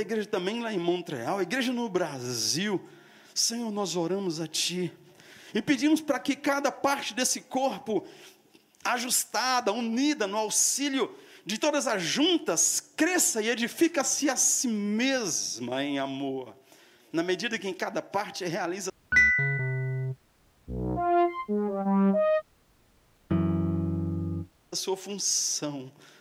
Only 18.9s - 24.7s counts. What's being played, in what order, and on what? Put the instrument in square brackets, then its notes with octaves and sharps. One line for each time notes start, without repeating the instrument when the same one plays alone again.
[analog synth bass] D2 [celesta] F#6 B6
[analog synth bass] C#3
C3
[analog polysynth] B1
F4
C6
G#3
G3
G3
D#5
[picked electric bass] F#2 E3